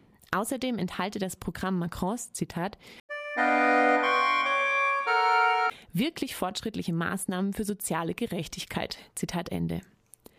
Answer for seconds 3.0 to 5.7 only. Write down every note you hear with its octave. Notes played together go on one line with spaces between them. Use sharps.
D5
B3 D4 B4 D#5 F5 G5
G5 C6 C#6
C#5 D6
A4 A#4 F#5 A#5 F6